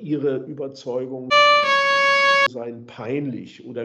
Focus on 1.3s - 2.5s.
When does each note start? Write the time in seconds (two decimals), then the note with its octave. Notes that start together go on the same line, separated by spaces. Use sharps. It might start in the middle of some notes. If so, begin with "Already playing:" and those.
Already playing: D5
1.66 C#5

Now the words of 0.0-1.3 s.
ihre Überzeugungen